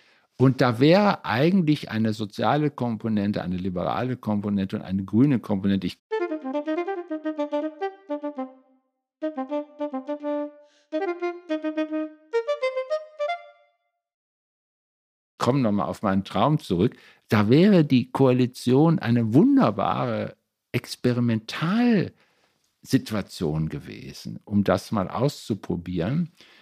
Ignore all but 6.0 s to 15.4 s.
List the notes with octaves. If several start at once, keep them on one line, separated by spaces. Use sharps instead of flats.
A4
F4
D#4
C4
D4
D#4
F4
G4
F4
D#4
D#4
D4
D4
D#4
G4
D4
D4
C4
D#4
C4
D4
D4
C4
D4
D4
D#4
G4
F4
F4
D#4
D#4
D#4
D#4
A#4
D5
C5
C5
D#5
D5
F5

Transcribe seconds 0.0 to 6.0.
Und da wäre eigentlich eine soziale Komponente, eine liberale Komponente und eine grüne Komponente, ich